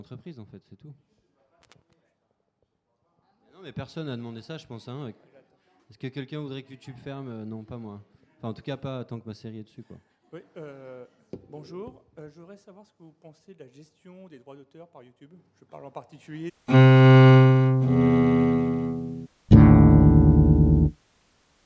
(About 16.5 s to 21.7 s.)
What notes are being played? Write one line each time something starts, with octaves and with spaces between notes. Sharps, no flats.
C3
E2
A1 D#2 A2 D3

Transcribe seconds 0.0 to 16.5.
entreprise, en fait. C'est tout. Non, mais personne n'a demandé ça, je pense. Hein. Est-ce que quelqu'un voudrait que YouTube ferme? Non, pas moi en tout cas, pas tant que ma série est dessus. Quoi. Oui, euh, bonjour. Euh, je voudrais savoir ce que vous pensez de la gestion des droits d'auteur par YouTube. Je parle en particulier